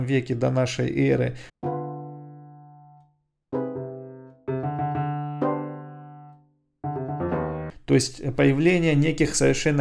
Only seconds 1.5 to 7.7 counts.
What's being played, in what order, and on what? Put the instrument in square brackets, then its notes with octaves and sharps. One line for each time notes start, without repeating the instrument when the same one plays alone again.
[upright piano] D3 [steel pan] B3 F4 B4
[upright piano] C3 [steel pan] C4 D#4 G#4 B4
[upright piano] C3
C3
D3
D3
D3
[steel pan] B3 D4 G4 C5
[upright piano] D3
C3
D3
F2 F3
[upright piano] D#2 D#3 [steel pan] B3 D#4 B4